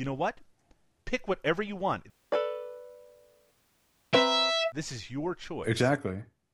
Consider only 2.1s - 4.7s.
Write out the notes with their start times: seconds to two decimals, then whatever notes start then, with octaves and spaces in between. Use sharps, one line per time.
2.32 A4 B4 D5
4.14 C4 B4 E5 A#5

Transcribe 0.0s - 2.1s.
you know what? Pick whatever you want.